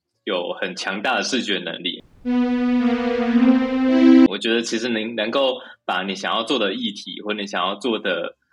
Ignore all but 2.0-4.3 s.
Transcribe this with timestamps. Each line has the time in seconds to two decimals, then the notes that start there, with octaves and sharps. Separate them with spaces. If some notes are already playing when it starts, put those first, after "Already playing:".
2.24 B3
2.78 A#3
3.33 C4
3.87 E4